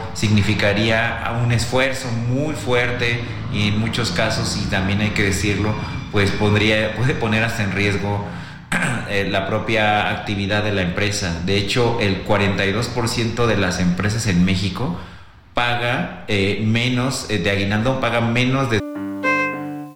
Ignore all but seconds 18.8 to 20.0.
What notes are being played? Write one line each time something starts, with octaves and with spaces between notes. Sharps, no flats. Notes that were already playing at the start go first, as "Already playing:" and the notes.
Already playing: D4
G2
D3 C5
D3